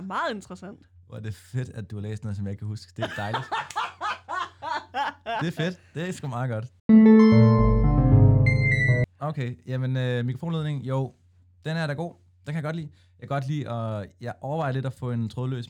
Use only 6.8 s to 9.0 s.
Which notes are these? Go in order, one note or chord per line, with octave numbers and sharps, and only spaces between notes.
A3
A4
C6
A#2
G1
D3
C3
G#2
C7
B6
B2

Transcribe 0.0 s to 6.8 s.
er meget interessant. hvor er det fedt, at du har læst noget, som jeg kan huske. Det er dejligt. det er fedt. Det er sgu meget godt.